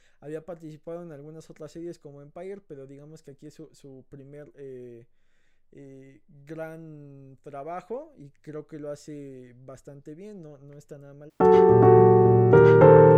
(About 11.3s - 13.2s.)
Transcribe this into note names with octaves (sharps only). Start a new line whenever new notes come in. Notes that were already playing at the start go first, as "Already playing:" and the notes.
F#3 F#4 A4
G4
A#2 G4
F#4 A4
F#3
A#2
D#3 G4 A#4
D#3 A4 C5